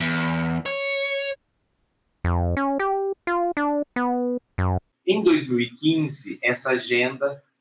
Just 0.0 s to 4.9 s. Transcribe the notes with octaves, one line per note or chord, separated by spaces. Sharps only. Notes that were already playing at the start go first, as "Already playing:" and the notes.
E2
C#5
F2
C#4
G4
F4
D4
B3
F#2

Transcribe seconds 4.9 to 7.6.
Em 2015, essa agenda